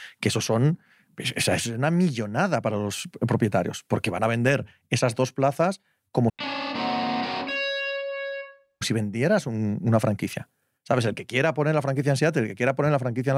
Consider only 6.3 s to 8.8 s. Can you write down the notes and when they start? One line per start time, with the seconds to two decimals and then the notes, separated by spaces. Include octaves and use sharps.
6.40 C#4 D4
6.75 A#3 C4 D#4 F#4 C#5
7.23 B3 C#4 F#4 A#4 F#5 G5
7.48 C#5